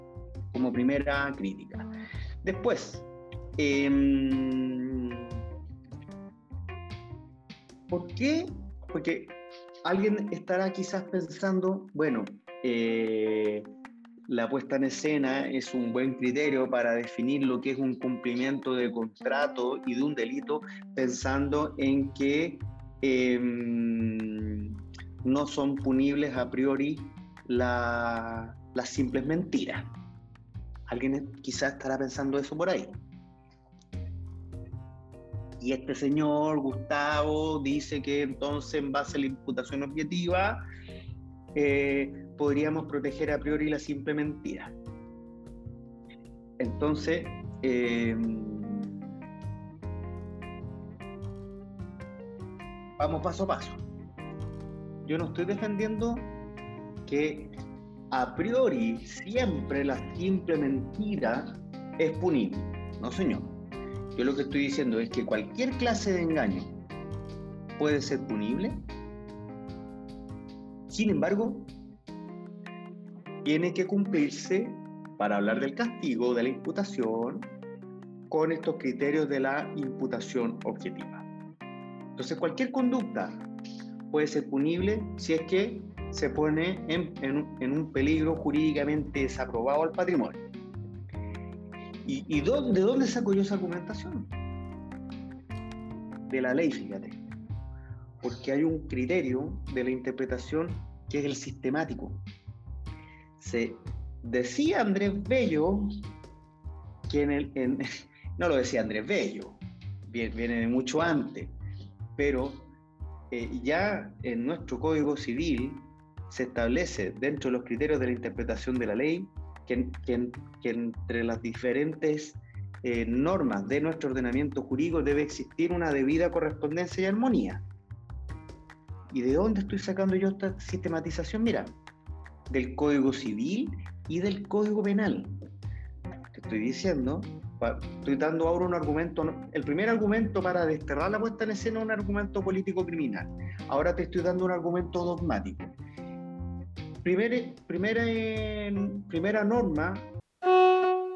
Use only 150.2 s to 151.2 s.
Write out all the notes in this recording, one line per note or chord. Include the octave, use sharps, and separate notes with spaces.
F#4